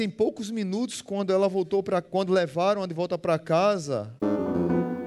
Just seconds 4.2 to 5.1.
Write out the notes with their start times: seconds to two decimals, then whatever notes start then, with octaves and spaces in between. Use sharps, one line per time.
4.22 G#2 D4
4.38 F#2
4.46 B3
4.54 F2
4.69 F2 B3